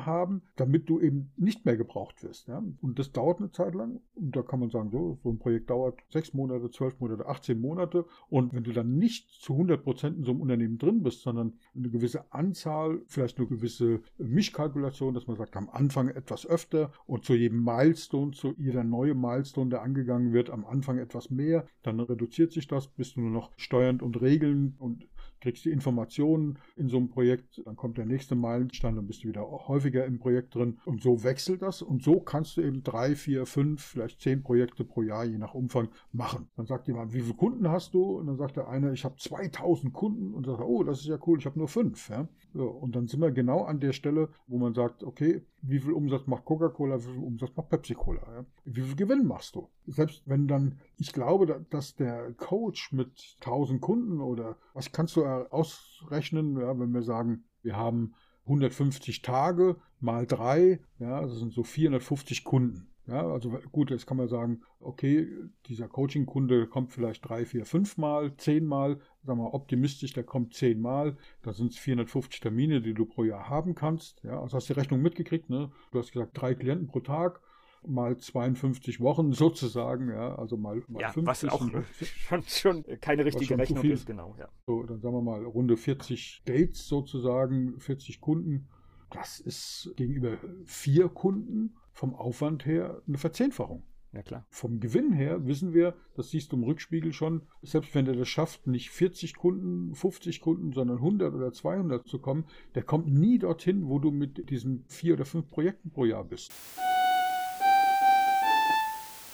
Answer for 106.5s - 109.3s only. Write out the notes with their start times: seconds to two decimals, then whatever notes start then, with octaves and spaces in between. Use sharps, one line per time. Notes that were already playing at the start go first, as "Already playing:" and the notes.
106.80 F#5
107.62 G5
108.03 G5
108.44 A5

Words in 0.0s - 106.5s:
haben, damit du eben nicht mehr gebraucht wirst. Ja? Und das dauert eine Zeit lang. Und da kann man sagen, so, so ein Projekt dauert sechs Monate, zwölf Monate, 18 Monate. Und wenn du dann nicht zu 100 Prozent in so einem Unternehmen drin bist, sondern eine gewisse Anzahl, vielleicht eine gewisse Mischkalkulation, dass man sagt, am Anfang etwas öfter und zu jedem Milestone, zu jeder neue Milestone, der angegangen wird, am Anfang etwas mehr, dann reduziert sich das, bist du nur noch steuernd und regeln und kriegst die Informationen in so einem Projekt, dann kommt der nächste Meilenstein, dann bist du wieder häufiger im Projekt drin und so wechselt das und so kannst du eben drei, vier, fünf, vielleicht zehn Projekte pro Jahr, je nach Umfang, machen. Dann sagt jemand, wie viele Kunden hast du? Und dann sagt der eine, ich habe 2000 Kunden und sagt, oh, das ist ja cool, ich habe nur fünf. Ja? Und dann sind wir genau an der Stelle, wo man sagt, okay, wie viel Umsatz macht Coca-Cola, wie viel Umsatz macht Pepsi-Cola? Ja? Wie viel Gewinn machst du? Selbst wenn dann, ich glaube, dass der Coach mit 1000 Kunden oder was kannst du ausrechnen, ja, wenn wir sagen, wir haben 150 Tage mal drei, ja, das sind so 450 Kunden. Ja, also gut, jetzt kann man sagen, okay, dieser Coaching-Kunde kommt vielleicht drei, vier, fünf Mal, zehn Mal, sagen wir optimistisch, der kommt zehn Mal, da sind es 450 Termine, die du pro Jahr haben kannst. Ja, also hast du die Rechnung mitgekriegt, ne? Du hast gesagt, drei Klienten pro Tag, mal 52 Wochen sozusagen, ja, also mal, mal ja, 50. Was auch schon, schon keine richtige Rechnung ist, genau, ja. So, dann sagen wir mal Runde 40 Dates sozusagen, 40 Kunden. Das ist gegenüber vier Kunden vom Aufwand her eine Verzehnfachung. Ja, klar. Vom Gewinn her wissen wir, das siehst du im Rückspiegel schon, selbst wenn der das schafft, nicht 40 Kunden, 50 Kunden, sondern 100 oder 200 zu kommen, der kommt nie dorthin, wo du mit diesen vier oder fünf Projekten pro Jahr bist.